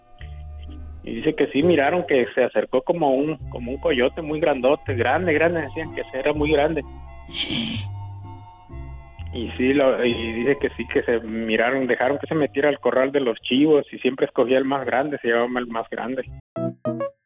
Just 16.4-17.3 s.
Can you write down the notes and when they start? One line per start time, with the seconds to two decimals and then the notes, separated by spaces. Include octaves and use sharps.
16.56 B2 F#3 B3 E4 E5
16.85 B2 A#3 E4 D#5
17.00 C#5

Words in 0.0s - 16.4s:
Y dice que sí miraron que se acercó como un, como un coyote muy grandote, grande, grande, decían que era muy grande. Y sí, lo, y dice que sí, que se miraron, dejaron que se metiera al corral de los chivos y siempre escogía el más grande, se llevaba el más grande.